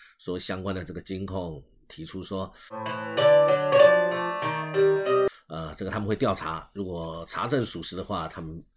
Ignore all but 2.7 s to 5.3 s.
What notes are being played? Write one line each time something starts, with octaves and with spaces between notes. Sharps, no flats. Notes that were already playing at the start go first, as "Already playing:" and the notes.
Already playing: A2 C5
E3
D3 D5
F#3
C#5
F3 D5
A3
D#3
G3
C3 D#5